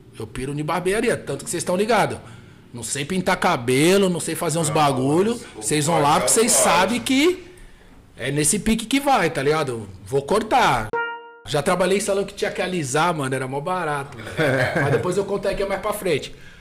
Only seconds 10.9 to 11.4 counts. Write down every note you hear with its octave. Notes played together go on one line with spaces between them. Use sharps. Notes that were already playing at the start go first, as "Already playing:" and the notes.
A#4